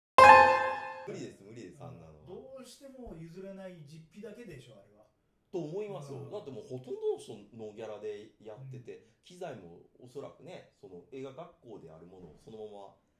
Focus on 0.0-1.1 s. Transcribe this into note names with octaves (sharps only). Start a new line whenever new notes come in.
C5
G#5
A5